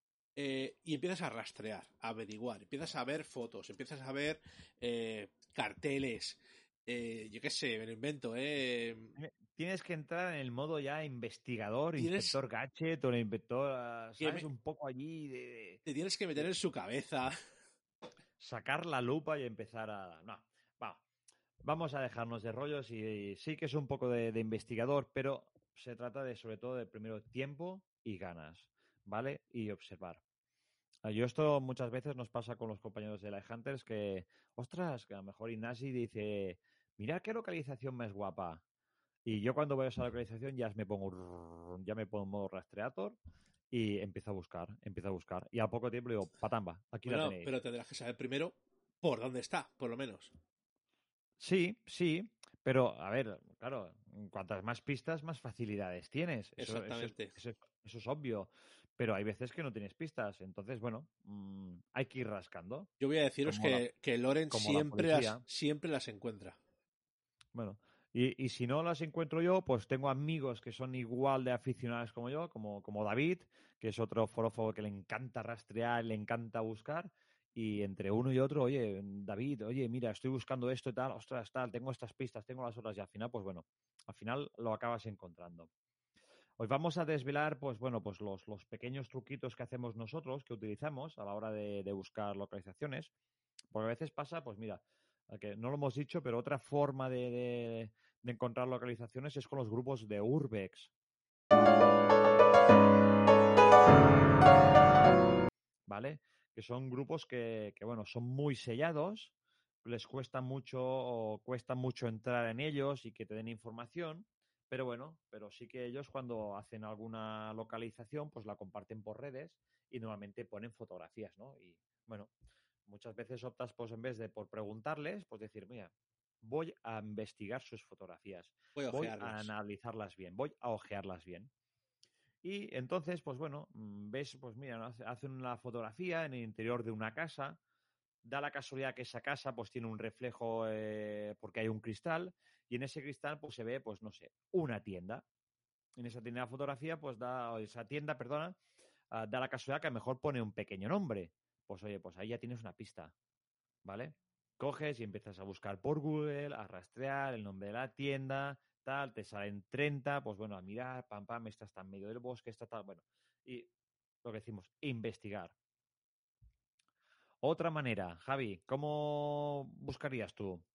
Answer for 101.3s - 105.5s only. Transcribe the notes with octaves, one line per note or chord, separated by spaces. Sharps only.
A2 G#3 D4 F4 D5 F#5
F#5
C#5 F5
B4 D5
A4 C#5
A4 C#5
B4 D5
C#5 F5
G#2 G#3 C#4 B4 D5
A4 C#5
G#4 B4
D5 F#5
G#1 F#2 C#3 F#3 A3
F#5
C#5 F5
D5 F#5
F#5
A2 F#3 B3 F4 C#5 F5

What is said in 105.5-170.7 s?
¿vale? Que son grupos que, que, bueno, son muy sellados, les cuesta mucho o cuesta mucho entrar en ellos y que te den información, pero bueno, pero sí que ellos cuando hacen alguna localización, pues la comparten por redes y normalmente ponen fotografías, ¿no? Y bueno, muchas veces optas, pues en vez de por preguntarles, pues decir, mira, voy a investigar sus fotografías, voy a, voy a analizarlas bien, voy a ojearlas bien. Y entonces, pues bueno, ves, pues mira, hacen una fotografía en el interior de una casa, da la casualidad que esa casa pues tiene un reflejo eh, porque hay un cristal y en ese cristal pues se ve pues no sé una tienda. En esa tienda de fotografía pues da esa tienda perdona uh, da la casualidad que a lo mejor pone un pequeño nombre. Pues oye pues ahí ya tienes una pista vale coges y empiezas a buscar por Google a rastrear el nombre de la tienda tal te salen 30 pues bueno a mirar pam pam esta está en medio del bosque esta tal bueno y lo que decimos investigar otra manera, Javi, ¿cómo buscarías tú?